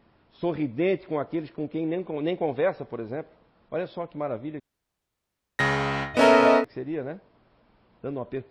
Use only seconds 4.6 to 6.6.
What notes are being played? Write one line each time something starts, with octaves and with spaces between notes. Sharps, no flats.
C#2 C#3 A#6
B3 C#4 A4 A#4 D#5 E5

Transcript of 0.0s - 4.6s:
sorridente com aqueles com quem nem, nem conversa, por exemplo. Olha só que maravilha